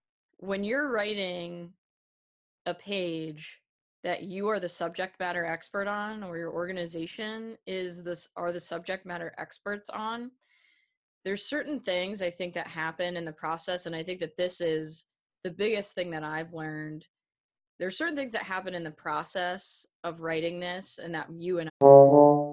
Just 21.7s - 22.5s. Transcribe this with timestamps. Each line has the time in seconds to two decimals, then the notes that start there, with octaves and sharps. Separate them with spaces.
21.82 C#3
22.11 D3